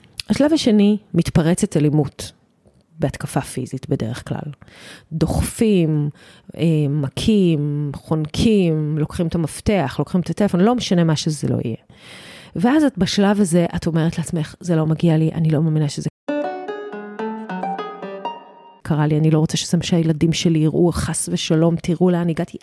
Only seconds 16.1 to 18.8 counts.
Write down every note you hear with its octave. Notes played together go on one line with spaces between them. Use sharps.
D4
F#4
G#4
G#3
A3
F#3
G5
G#4
G3
A#5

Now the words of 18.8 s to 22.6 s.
קרה לי, אני לא רוצה שזה מה שהילדים שלי יראו, חס ושלום, תראו לאן הגעתי,